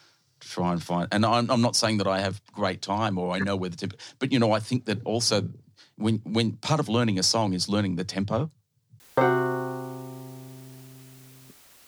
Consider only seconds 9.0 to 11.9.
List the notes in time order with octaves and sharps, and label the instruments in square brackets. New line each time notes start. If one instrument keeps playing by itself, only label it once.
[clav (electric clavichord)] C3 [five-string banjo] F#4 C5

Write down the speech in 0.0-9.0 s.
to try and find. And I'm, I'm not saying that I have great time or I know where the tempo. But you know, I think that also when when part of learning a song is learning the tempo